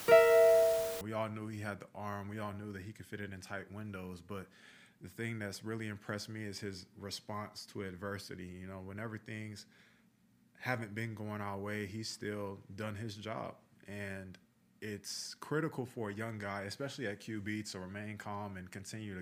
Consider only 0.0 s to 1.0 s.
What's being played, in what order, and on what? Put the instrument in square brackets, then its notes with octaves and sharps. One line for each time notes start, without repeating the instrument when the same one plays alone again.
[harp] A#4 E5